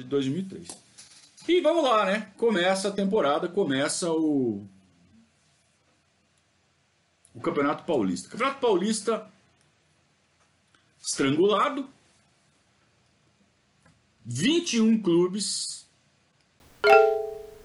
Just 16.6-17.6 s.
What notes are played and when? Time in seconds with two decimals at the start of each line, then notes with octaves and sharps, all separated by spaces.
16.84 G#4
16.87 E5
16.90 G5
16.93 A4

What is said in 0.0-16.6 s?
de 2003. E vamos lá, né? Começa a temporada, começa o o Campeonato Paulista. Campeonato Paulista estrangulado, 21 clubes,